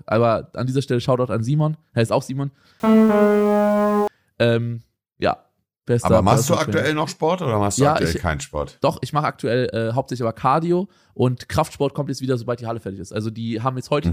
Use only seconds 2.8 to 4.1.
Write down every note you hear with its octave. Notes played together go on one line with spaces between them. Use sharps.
A3
G#3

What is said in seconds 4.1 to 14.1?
ähm, ja, bester Aber machst du aktuell noch Sport oder machst du Ja, aktuell ich- keinen Sport? Doch, ich mache aktuell äh, hauptsächlich aber Cardio und Kraftsport kommt jetzt wieder, sobald die Halle fertig ist. Also die haben jetzt heute Mhm.